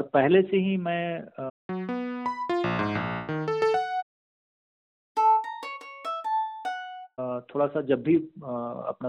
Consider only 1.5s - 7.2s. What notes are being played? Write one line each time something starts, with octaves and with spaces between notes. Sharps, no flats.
F#3
B3
B5
F4
A#1
G#2
A#1
D#3
A4
A4
F#5
A4
A#5
C#5
C#5
E5
A5
F#5